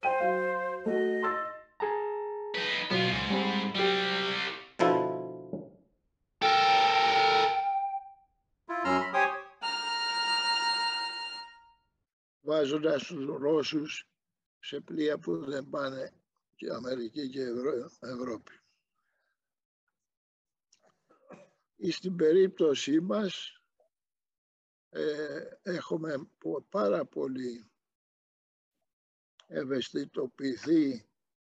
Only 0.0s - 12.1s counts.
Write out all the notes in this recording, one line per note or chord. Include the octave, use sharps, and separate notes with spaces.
C5 G5 D#7
F#3 F5
A3 F#4 D#5
C6 E6 A6
G#4 A5 A#5
D#4 B4
B2 F#3 B3 F4
C#2 G#2
G3 C4 B5
F#3 G3 C4 G4
B2 D3 F3 E4
A4 A#4 G5
E4 F4
F#2 C#4 A#5 C6 E6 F6
B5
G4 C5 C#5 G5 G#5 D#6
A#5 F6